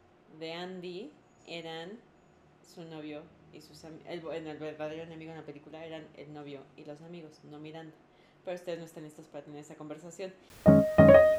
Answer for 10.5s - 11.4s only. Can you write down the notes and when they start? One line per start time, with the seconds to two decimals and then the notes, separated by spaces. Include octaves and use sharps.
10.66 F#2 D#3 G#3 C#4 D#5
10.98 F#2 D#3 G#3 C#4 D#5
11.08 C#5
11.14 D#5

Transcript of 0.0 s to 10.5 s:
de Andy eran su novio y sus amigos. El, el verdadero enemigo en la película eran el novio y los amigos, no Miranda. Pero ustedes no están listos para tener esa conversación.